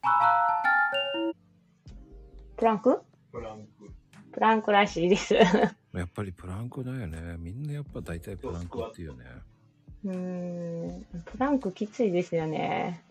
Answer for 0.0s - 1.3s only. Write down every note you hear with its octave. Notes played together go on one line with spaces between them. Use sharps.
G#5 A#5 B5 C#6 E6 F#6
F5 A5 A#5 E6 F#6
A5
G5 G#5 F6 A6
C#5 F7
E4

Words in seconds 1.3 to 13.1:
プランク？プランク、プランクらしいです。やっぱりプランクだよね。みんなやっぱ大体プランクっていうね。うーん、プランクきついですよね。